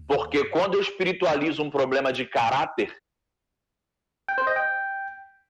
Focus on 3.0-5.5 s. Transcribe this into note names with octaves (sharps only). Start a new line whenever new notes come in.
G5
C5
D#5
G5